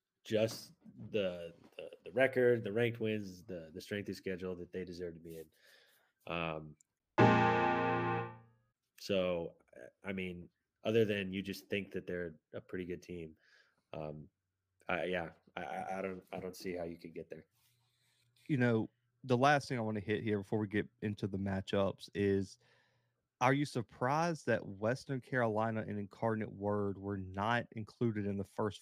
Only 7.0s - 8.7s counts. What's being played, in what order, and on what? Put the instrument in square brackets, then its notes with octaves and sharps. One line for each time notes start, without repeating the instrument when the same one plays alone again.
[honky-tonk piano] F2 A#2 G#3